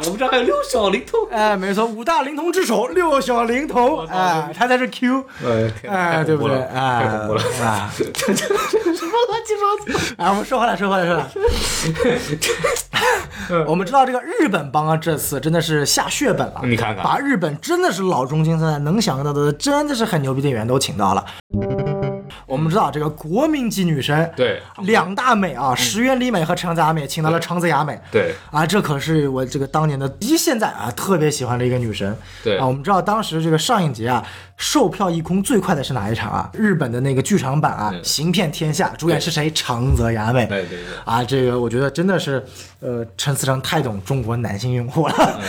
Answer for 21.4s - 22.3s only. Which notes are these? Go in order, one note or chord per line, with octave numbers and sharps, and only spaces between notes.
G#2 G3
A#2
C3
C#3
D3
C#3